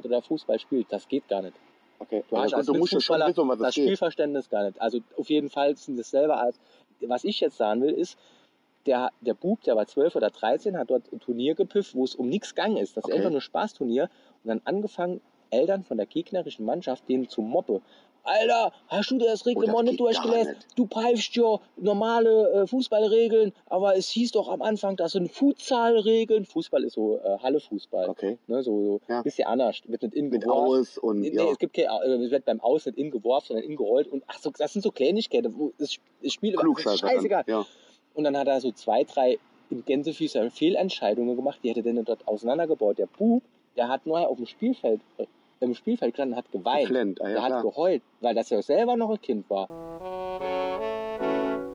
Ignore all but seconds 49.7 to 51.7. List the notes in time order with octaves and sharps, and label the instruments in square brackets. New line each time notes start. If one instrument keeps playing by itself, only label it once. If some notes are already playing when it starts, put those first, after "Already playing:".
Already playing: [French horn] E3
F#3
[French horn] F#3 [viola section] C#4 A4 C#5
[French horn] A3
[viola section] E3 C#4 F#4 B4 [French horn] A3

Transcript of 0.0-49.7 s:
oder Fußball spielt. Das geht gar nicht. Okay. Du ja, hast gut, als du musst ja schon wissen, was das geht. Spielverständnis gar nicht. Also auf jeden Fall sind es selber als. Was ich jetzt sagen will, ist, der, der Bub, der war 12 oder 13, hat dort ein Turnier gepifft, wo es um nichts gegangen ist. Das ist Okay. einfach nur Spaßturnier. Und dann angefangen, Eltern von der gegnerischen Mannschaft denen zu moppe. Alter, hast du das Reglement nicht durchgelesen? Du pfeifst ja normale äh, Fußballregeln, aber es hieß doch am Anfang, das sind Futsalregeln. Fußball ist so äh, Hallefußball. Okay. Ne, so, so Ja. bisschen anders. Wird nicht innen Mit geworfen. aus und Nee, ja. es gibt kein, äh, es wird beim Aus nicht in geworfen, sondern in gerollt. Und ach so, das sind so Kleinigkeiten. Das, das Spiel ist scheißegal. Dann. Ja. Und dann hat er so zwei, drei in Gänsefüßern Fehlentscheidungen gemacht, die hätte er dann dort auseinandergebaut. Der Bub, der hat nur auf dem Spielfeld im Spielfeld gestanden und hat geweint. Geflennt, ah, ja, der hat klar. geheult, weil das ja selber noch ein Kind war.